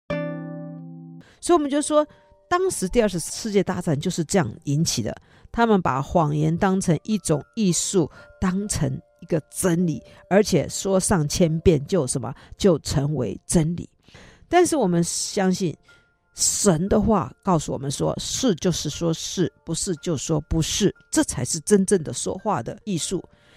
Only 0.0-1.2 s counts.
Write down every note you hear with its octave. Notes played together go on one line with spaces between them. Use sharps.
E3 C4 D4 D5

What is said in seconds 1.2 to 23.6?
所以我们就说，当时第二次世界大战就是这样引起的。他们把谎言当成一种艺术，当成一个真理，而且说上千遍就什么就成为真理。但是我们相信神的话告诉我们说，是就是说是，不是就说不是，这才是真正的说话的艺术。